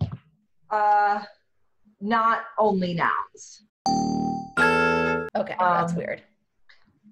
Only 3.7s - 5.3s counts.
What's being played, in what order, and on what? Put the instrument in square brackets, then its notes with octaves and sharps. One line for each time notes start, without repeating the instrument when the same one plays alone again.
[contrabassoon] D#1 [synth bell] G5
[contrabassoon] E2 [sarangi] A4 [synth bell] F6 G#6